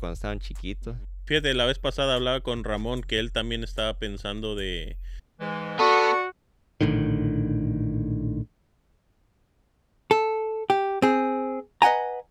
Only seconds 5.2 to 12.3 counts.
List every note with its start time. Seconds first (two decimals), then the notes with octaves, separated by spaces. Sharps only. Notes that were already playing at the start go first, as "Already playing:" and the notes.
5.40 G#2 E3 G#3
5.79 B3 F#4 A4 D5 C#6
6.81 A#1 A2 D3 D#3
10.11 A4
10.70 G4
11.02 C4 G#4
11.82 B4 D#5 F#5 G#5 A#5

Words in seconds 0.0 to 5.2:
cuando estaban chiquitos. Fíjate, la vez pasada hablaba con Ramón que él también estaba pensando de